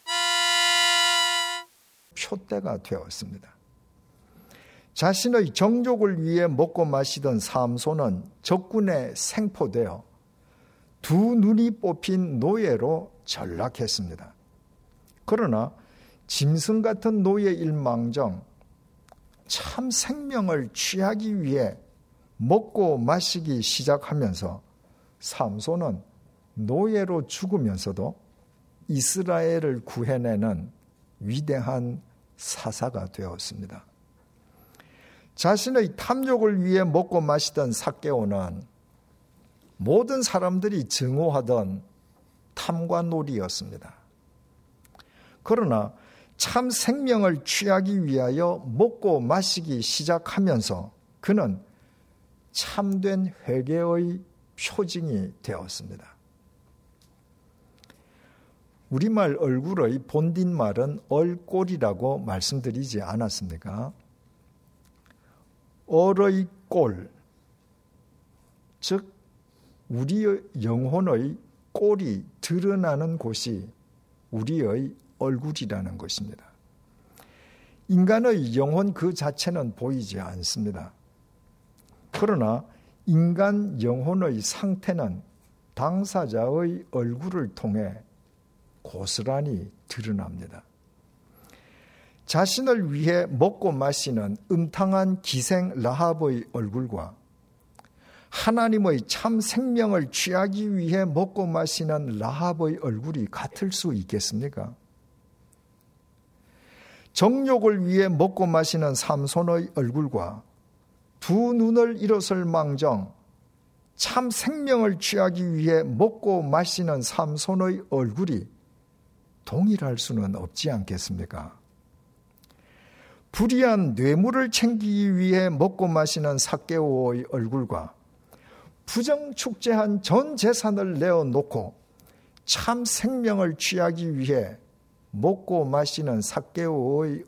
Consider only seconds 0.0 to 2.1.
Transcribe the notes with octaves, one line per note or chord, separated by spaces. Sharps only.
F4 B5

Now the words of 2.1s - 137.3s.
표대가 되었습니다. 자신의 정족을 위해 먹고 마시던 삼손은 적군에 생포되어 두 눈이 뽑힌 노예로 전락했습니다. 그러나 짐승 같은 노예 일망정 참 생명을 취하기 위해 먹고 마시기 시작하면서 삼손은 노예로 죽으면서도 이스라엘을 구해내는 위대한 사사가 되었습니다. 자신의 탐욕을 위해 먹고 마시던 사개오는 모든 사람들이 증오하던 탐관놀이였습니다. 그러나 참 생명을 취하기 위하여 먹고 마시기 시작하면서 그는 참된 회개의 표징이 되었습니다. 우리말 얼굴의 본딘말은 얼꼴이라고 말씀드리지 않았습니까? 얼의 꼴, 즉 우리의 영혼의 꼴이 드러나는 곳이 우리의 얼굴이라는 것입니다. 인간의 영혼 그 자체는 보이지 않습니다. 그러나 인간 영혼의 상태는 당사자의 얼굴을 통해 고스란히 드러납니다. 자신을 위해 먹고 마시는 음탕한 기생 라합의 얼굴과 하나님의 참 생명을 취하기 위해 먹고 마시는 라합의 얼굴이 같을 수 있겠습니까? 정욕을 위해 먹고 마시는 삼손의 얼굴과 두 눈을 일어설 망정 참 생명을 취하기 위해 먹고 마시는 삼손의 얼굴이 동일할 수는 없지 않겠습니까? 불의한 뇌물을 챙기기 위해 먹고 마시는 사개오의 얼굴과 부정축제한 전 재산을 내어놓고 참 생명을 취하기 위해 먹고 마시는 사개오의